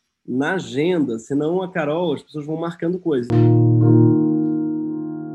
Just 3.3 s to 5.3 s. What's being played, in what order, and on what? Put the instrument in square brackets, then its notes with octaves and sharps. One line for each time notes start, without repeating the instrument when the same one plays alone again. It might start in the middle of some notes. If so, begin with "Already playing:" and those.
Already playing: [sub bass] A#2 [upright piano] D#3 A#3 F4
[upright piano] D#3 A#3 F4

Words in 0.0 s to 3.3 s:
na agenda, senão a Carol, as pessoas vão marcando coisas.